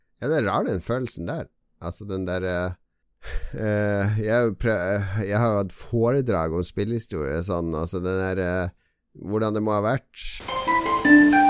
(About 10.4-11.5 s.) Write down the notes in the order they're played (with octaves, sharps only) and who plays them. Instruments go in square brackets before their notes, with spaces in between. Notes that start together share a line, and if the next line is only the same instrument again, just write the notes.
[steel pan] C5 [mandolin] C6
[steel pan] E4 [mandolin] B5
[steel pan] A4 [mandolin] C6
[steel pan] D4 [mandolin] A5
[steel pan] A4
[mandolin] G5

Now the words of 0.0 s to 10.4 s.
ja, det er rar den følelsen der. Altså den der eh, eh, jeg, prøv, jeg har hatt foredrag om spillhistorie sånn, altså den der uh, Hvordan det må ha vært,